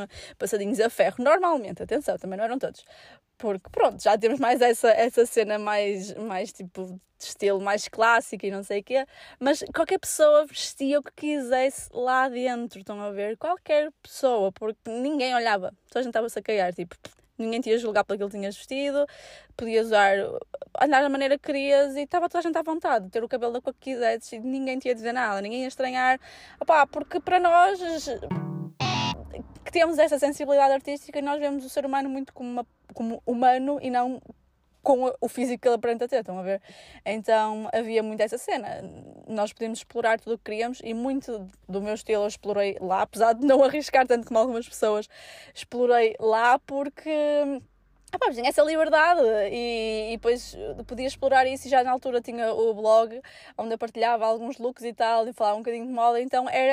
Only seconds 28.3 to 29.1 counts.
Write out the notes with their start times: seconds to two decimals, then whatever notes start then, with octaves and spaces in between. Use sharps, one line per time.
28.31 D3 E3 F#3
28.81 A2 C3 C4 F#4
28.93 F2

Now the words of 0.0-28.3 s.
passadinhos a ferro. Normalmente, atenção, também não eram todos. Porque pronto, já temos mais essa, essa cena mais, mais tipo de estilo mais clássico e não sei o quê, mas qualquer pessoa vestia o que quisesse lá dentro, estão a ver? Qualquer pessoa, porque ninguém olhava, só a gente estava-se a cagar, tipo, ninguém te ia julgar pelo que ele tinhas vestido, podias usar, andar da maneira que querias e estava toda a gente à vontade, ter o cabelo da cor que quisesse e ninguém te ia dizer nada, ninguém ia estranhar, opá, porque para nós